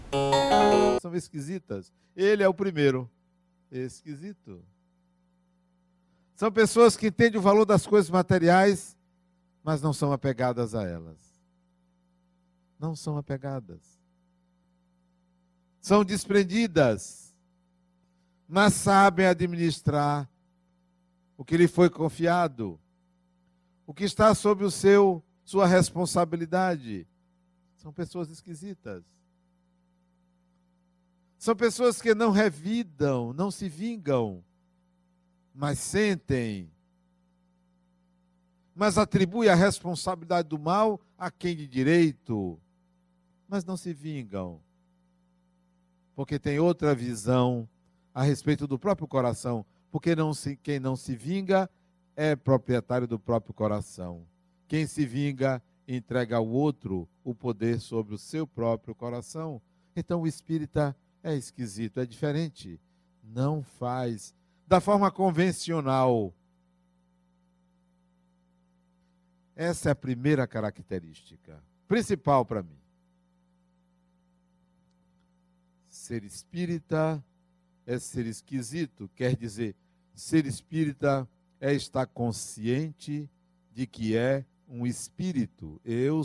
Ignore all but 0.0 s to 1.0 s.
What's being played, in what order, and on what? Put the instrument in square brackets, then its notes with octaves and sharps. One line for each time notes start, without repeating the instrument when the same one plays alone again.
[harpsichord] C#3
[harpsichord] C#4 [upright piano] A#5
[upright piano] G#5
[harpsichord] G#3 [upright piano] F#5
[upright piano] G#4 G#5
[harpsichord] B2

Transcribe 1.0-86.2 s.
são esquisitas. Ele é o primeiro. Esquisito. São pessoas que entendem o valor das coisas materiais, mas não são apegadas a elas. Não são apegadas. São desprendidas mas sabem administrar o que lhe foi confiado, o que está sob o seu sua responsabilidade. São pessoas esquisitas. São pessoas que não revidam, não se vingam, mas sentem. Mas atribuem a responsabilidade do mal a quem de direito, mas não se vingam. Porque tem outra visão a respeito do próprio coração, porque não se, quem não se vinga é proprietário do próprio coração. Quem se vinga entrega ao outro o poder sobre o seu próprio coração. Então o espírita é esquisito, é diferente. Não faz da forma convencional. Essa é a primeira característica, principal para mim. Ser espírita é ser esquisito, quer dizer, ser espírita é estar consciente de que é um espírito. Eu